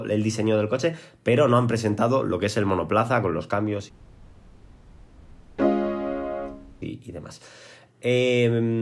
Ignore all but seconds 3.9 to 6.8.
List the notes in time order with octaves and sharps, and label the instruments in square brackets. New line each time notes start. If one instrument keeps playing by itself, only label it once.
[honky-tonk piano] G#3 C#4 F4 D#5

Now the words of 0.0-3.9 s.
el diseño del coche, pero no han presentado lo que es el monoplaza con los cambios